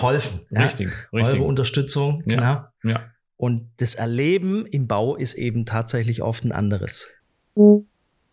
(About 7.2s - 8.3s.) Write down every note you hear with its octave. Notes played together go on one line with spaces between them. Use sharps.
G#3